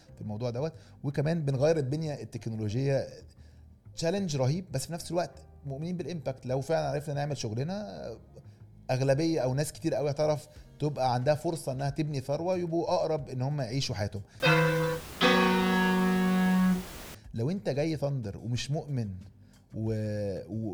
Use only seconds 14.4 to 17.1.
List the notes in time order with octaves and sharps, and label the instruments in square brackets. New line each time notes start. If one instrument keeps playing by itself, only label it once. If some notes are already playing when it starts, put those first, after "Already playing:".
[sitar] D#3 B4 C5
[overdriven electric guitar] F#3 [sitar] A#3